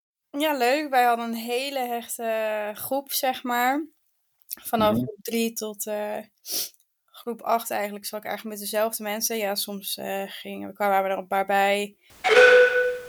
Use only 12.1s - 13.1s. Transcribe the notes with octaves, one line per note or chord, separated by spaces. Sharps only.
F#5
A4
B4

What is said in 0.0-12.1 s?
Ja, leuk. Wij hadden een hele hechte groep, zeg maar. Vanaf Mhm. groep 3 tot eh, groep 8 eigenlijk zat ik eigenlijk met dezelfde mensen. Ja, soms gingen, kwamen er een paar bij.